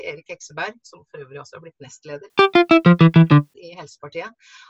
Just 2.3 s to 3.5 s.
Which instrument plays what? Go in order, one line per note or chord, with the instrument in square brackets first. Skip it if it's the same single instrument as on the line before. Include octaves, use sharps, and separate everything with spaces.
[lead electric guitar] G4
F4
E4
F3
E3
E3
D3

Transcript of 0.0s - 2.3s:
Erik Hekseberg, som for øvrig også har blitt nestleder